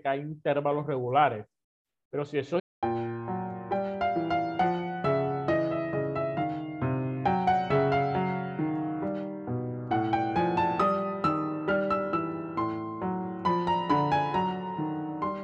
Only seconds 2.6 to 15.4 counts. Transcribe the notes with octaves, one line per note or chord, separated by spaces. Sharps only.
A#2 G5
F#3
G3 G5
F5
E3
F5
F3 F#5
C#3 E5
E3 D#5
E5
C#3 D#5
E5
D#3 F5
C3
F#3 G5
F#5
C#3 E5
F5
F#3
D#3
G3
B2
A2 F#5
G5
F3 G#5
A5
G3 D#6
D#3 E6
G3 F6
E6
E3 E6
A2 C6
F#3
F3 B5
A#5
D3 B5
G#5
F#3 A#5
D#3
G3 C6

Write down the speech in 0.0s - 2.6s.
cae en intervalos regulares. Pero si esos